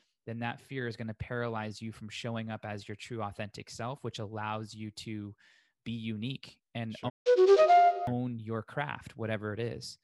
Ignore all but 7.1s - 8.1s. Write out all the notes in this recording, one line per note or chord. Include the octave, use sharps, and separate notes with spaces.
B4
F#4
G4
D#5
F5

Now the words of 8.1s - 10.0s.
own your craft, whatever it is.